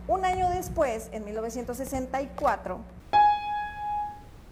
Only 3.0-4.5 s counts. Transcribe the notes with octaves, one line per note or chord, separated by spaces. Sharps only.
G#5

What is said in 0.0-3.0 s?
Un año después, en 1964,